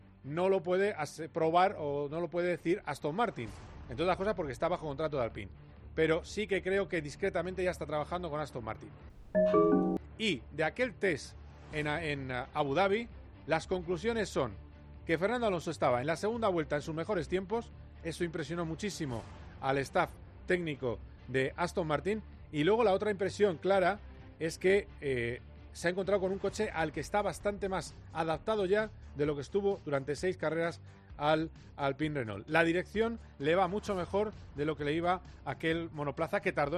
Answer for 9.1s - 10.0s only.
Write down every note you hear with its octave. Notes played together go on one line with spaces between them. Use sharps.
F#3 D#5
E3 G#4
F#3 C#4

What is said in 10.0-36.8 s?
Y de aquel test en, en Abu Dhabi, las conclusiones son que Fernando Alonso estaba en la segunda vuelta en sus mejores tiempos. Eso impresionó muchísimo al staff técnico de Aston Martin. Y luego la otra impresión clara es que eh, se ha encontrado con un coche al que está bastante más adaptado ya de lo que estuvo durante seis carreras al Alpine Renault. La dirección le va mucho mejor de lo que le iba aquel monoplaza que tardó